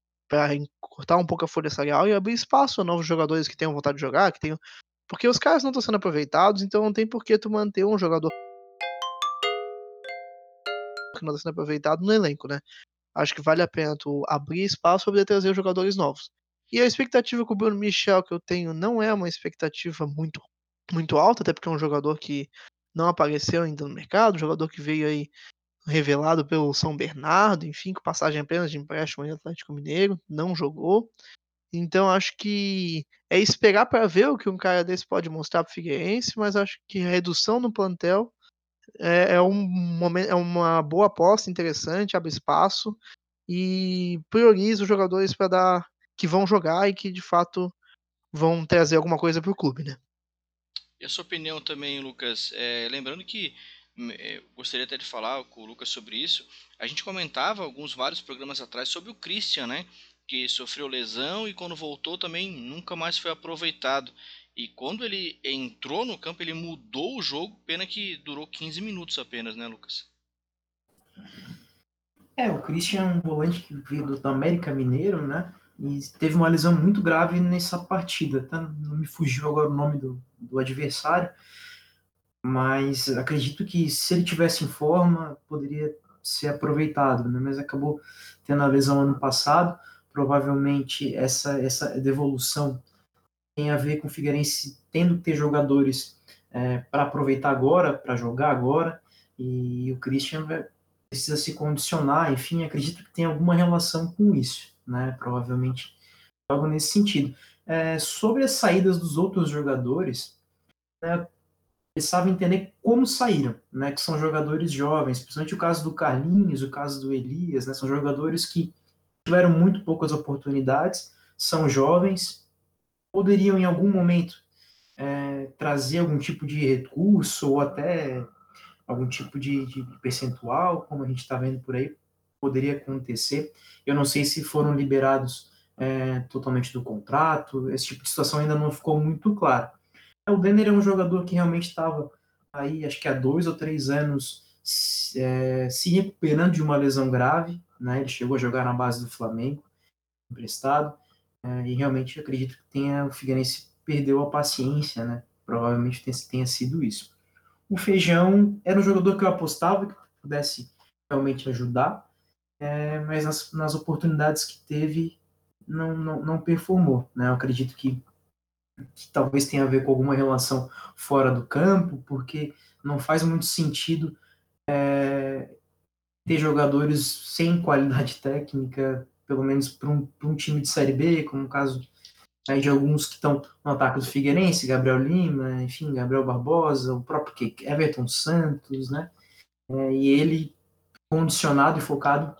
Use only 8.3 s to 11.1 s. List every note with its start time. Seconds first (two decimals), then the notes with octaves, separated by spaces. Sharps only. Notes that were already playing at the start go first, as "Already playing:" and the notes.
Already playing: G4 B4 F5
8.81 C5 F5 G#5
9.02 C6
9.22 D6
9.43 G#4 B4 F5 D#6
10.04 C5 F5
10.66 G#4 D5 F5 F6
10.97 F6